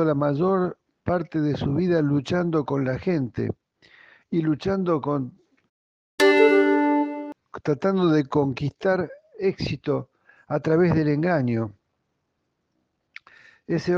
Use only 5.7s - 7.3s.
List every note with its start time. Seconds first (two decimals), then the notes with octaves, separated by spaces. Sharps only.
6.20 D4 G4
6.39 A4
6.50 G4